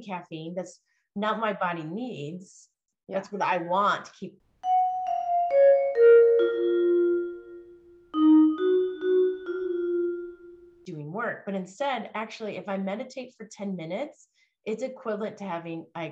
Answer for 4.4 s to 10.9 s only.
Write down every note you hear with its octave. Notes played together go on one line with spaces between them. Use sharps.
F#5
F5
C#5
A#4
F4
D#4
F#4
F#4
F4